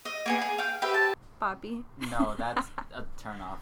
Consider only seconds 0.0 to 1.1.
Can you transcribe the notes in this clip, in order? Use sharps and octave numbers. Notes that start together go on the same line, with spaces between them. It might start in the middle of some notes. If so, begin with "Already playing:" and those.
D#5
A#3 B3 G#4
G#4
F5 G5
G4 B4 C5 E5
A5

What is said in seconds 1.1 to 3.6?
Poppy? No, that's a turn off.